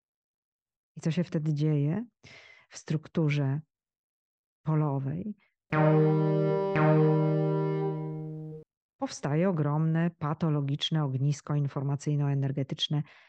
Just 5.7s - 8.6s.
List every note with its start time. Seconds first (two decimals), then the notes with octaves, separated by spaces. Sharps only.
5.72 D#3 G3
6.75 D#3